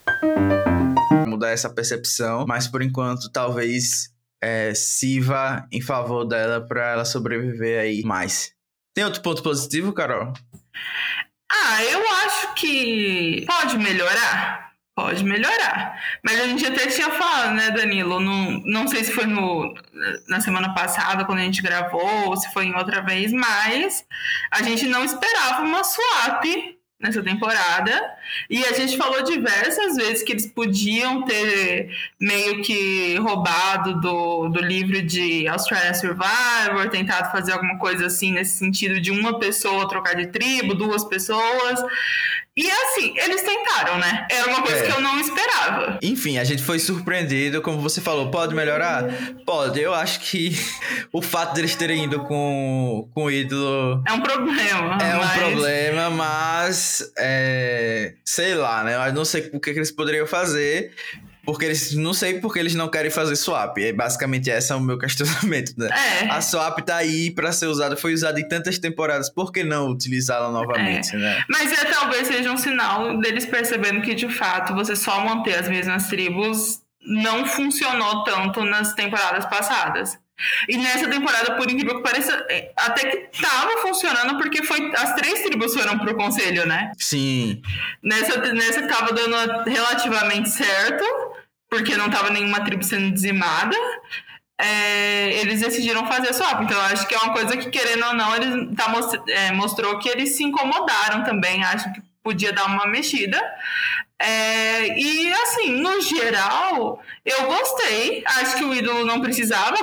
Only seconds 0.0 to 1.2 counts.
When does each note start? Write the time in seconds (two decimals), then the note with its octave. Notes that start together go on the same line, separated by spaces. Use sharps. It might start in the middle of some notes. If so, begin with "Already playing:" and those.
0.08 G6
0.22 D#4
0.36 G2
0.50 D5
0.66 F2
0.80 C3
0.97 A#5
1.11 D#3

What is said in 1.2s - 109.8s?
mudar essa percepção, mas por enquanto talvez é, sirva em favor dela para ela sobreviver aí mais. Tem outro ponto positivo, Carol? Ah, eu acho que pode melhorar. Pode melhorar. Mas a gente até tinha falado, né, Danilo? Não, não sei se foi no, na semana passada, quando a gente gravou, ou se foi em outra vez, mas a gente não esperava uma swap nessa temporada. E a gente falou diversas vezes que eles podiam ter meio que roubado do, do livro de Australian Survivor, tentado fazer alguma coisa assim nesse sentido de uma pessoa trocar de tribo, duas pessoas. E assim, eles tentaram, né? Era uma coisa é. que eu não esperava. Enfim, a gente foi surpreendido, como você falou, pode melhorar? Pode. Eu acho que o fato deles terem ido com, com o ídolo. É um problema. É mas... um problema, mas. É, sei lá, né? Eu não sei o que, que eles poderiam fazer. Porque eles não sei porque eles não querem fazer swap. É basicamente esse é o meu questionamento, né? É. A swap tá aí para ser usada, foi usada em tantas temporadas, por que não utilizá-la novamente, É. né? Mas é talvez seja um sinal deles percebendo que de fato você só manter as mesmas tribos não funcionou tanto nas temporadas passadas. E nessa temporada, por incrível que pareça, é, até que tava funcionando porque foi as três tribos foram pro conselho, né? Sim. Nessa, nessa tava dando relativamente certo, porque não tava nenhuma tribo sendo dizimada. É, eles decidiram fazer swap. Então, acho que é uma coisa que, querendo ou não, eles tá, é, mostrou que eles se incomodaram também. Acho que podia dar uma mexida. É, e, assim, no geral, eu gostei. Acho que o ídolo não precisava.